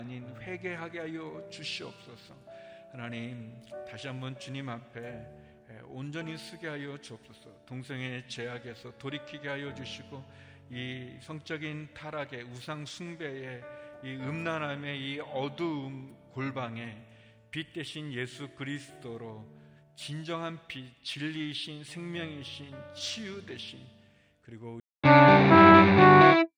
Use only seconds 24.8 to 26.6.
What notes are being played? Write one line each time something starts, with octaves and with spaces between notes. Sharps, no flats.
C#3 D4
G3
F#2 E4
G3
D3 F#4
E4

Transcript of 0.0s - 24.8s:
아닌 회개하게 하여 주시옵소서. 하나님 다시 한번 주님 앞에 온전히 쓰게 하여 주옵소서. 동성의 제약에서 돌이키게 하여 주시고 이 성적인 타락의 우상 숭배의 이 음란함의 이 어두움 골방에 빛 대신 예수 그리스도로 진정한 빛, 진리이신 생명이신 치유 대신 그리고